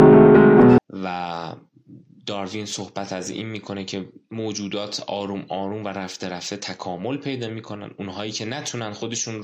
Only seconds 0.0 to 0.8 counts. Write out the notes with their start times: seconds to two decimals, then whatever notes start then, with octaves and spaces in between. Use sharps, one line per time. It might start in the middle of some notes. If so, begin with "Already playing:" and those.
Already playing: C3 D#3 F#3 G#3 A3
0.13 A3
0.35 G#3
0.57 B2 F#3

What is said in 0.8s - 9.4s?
و داروین صحبت از این می‌کنه که موجودات آروم آروم و رفته رفته تکامل پیدا می‌کنن. اونهایی که نتونن خودشون